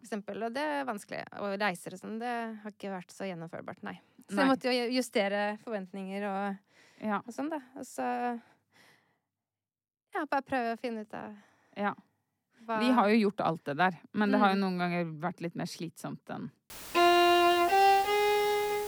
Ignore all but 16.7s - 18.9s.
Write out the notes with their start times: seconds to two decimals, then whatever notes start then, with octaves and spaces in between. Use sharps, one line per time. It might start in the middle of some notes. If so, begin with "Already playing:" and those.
16.95 F4
17.69 G4
18.06 G#4